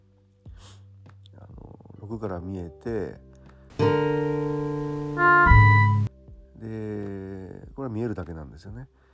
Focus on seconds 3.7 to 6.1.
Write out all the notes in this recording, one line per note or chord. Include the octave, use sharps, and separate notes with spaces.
D3 A#4
F4
G#2 C#3 B5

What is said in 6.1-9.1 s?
でこれは見えるだけなんですよね。